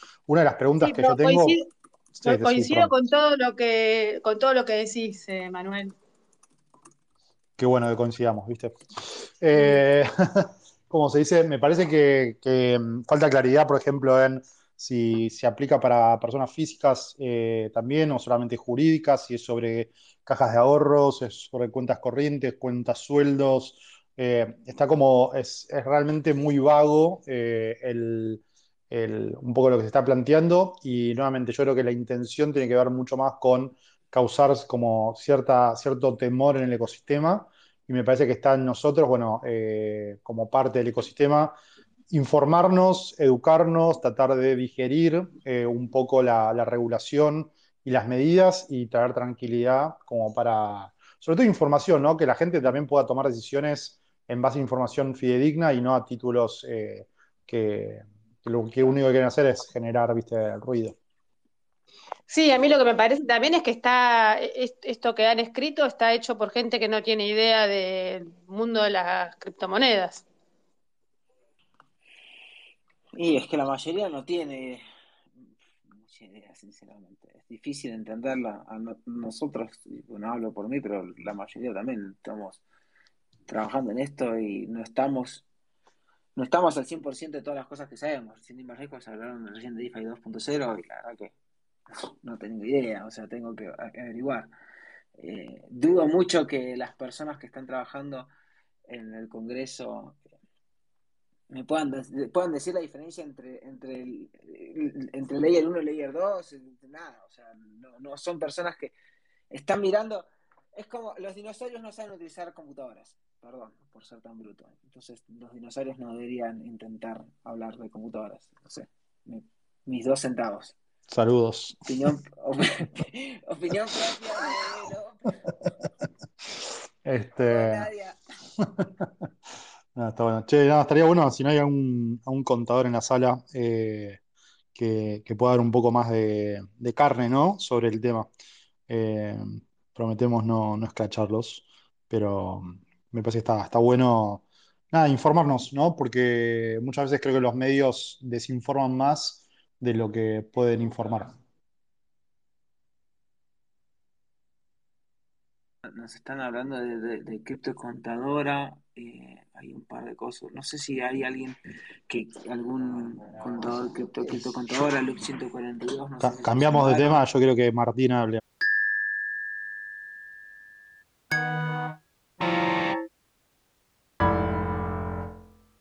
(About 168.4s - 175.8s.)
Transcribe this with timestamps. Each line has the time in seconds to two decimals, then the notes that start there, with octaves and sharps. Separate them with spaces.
168.61 G#6 A6
171.31 D#3 B3 F#5 G#6 C#7
172.41 F3 G3 E4 F4 C5 C#5 A5 A#5
174.20 F1 G#2 E4 D5 B5 G#6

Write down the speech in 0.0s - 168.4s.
Una de las preguntas que yo tengo. Coincido, con todo lo que, con todo lo que decís, eh, Manuel. Qué bueno que coincidamos, ¿viste? Eh, como se dice, me parece que, mm, falta claridad, por ejemplo, en si se aplica para personas físicas eh, también o solamente jurídicas, si es sobre cajas de ahorros, es sobre cuentas corrientes, cuentas sueldos. Eh, está como, es, realmente muy vago el, un poco lo que se está planteando y nuevamente yo creo que la intención tiene que ver mucho más con causar como cierta, cierto temor en el ecosistema y me parece que está en nosotros, bueno, eh, como parte del ecosistema, informarnos, educarnos, tratar de digerir eh, un poco la, regulación y las medidas y traer tranquilidad como para, sobre todo información, ¿no? Que la gente también pueda tomar decisiones en base a información fidedigna y no a títulos eh, que, lo que único que quieren hacer es generar, viste, ruido. Sí, a mí lo que me parece también es que está, esto que han escrito está hecho por gente que no tiene idea del mundo de las criptomonedas. Y es que la mayoría no tiene mucha idea, sinceramente. Es difícil entenderla. A nosotros, bueno, hablo por mí, pero la mayoría también estamos trabajando en esto y no estamos no estamos al 100% de todas las cosas que sabemos. Recién Inverrecos hablaron recién de DeFi 2.0 y la verdad que no tengo idea, o sea, tengo que averiguar. Eh, dudo mucho que las personas que están trabajando en el Congreso eh, me puedan, puedan decir la diferencia entre, entre, el, entre Layer 1 y Layer 2, nada, o sea, no, no son personas que están mirando, es como los dinosaurios no saben utilizar computadoras, perdón por ser tan bruto, entonces los dinosaurios no deberían intentar hablar de computadoras, no sé, mis dos centavos. Saludos. Opinión, opinión propia de Este. no, está bueno. Che, no, estaría bueno si no hay un, contador en la sala eh, que, pueda dar un poco más de, carne, ¿no? Sobre el tema. Eh, prometemos no, no escracharlos, pero me parece que está, está bueno. Nada, informarnos, ¿no? Porque muchas veces creo que los medios desinforman más de lo que pueden informar. Nos están hablando de, de, criptocontadora, eh, hay un par de cosas. No sé si hay alguien que, algún contador, cripto, criptocontadora, Lux 142. cambiamos de tema, yo quiero que Martín hable.